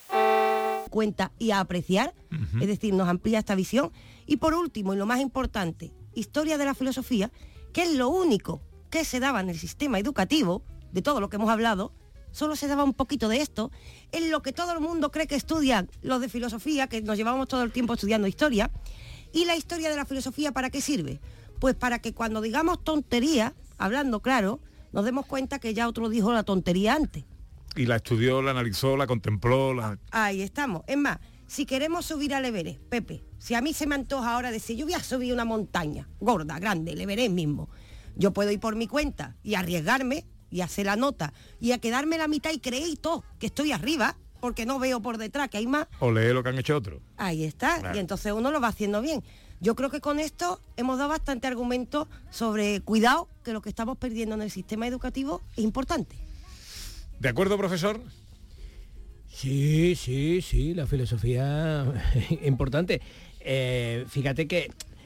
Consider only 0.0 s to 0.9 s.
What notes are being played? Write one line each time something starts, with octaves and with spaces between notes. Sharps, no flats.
A3 G4